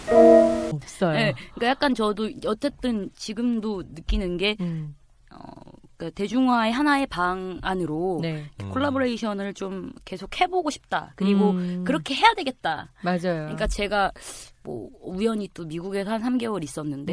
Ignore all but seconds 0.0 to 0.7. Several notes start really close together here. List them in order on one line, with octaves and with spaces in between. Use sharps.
D#5 A#3 E4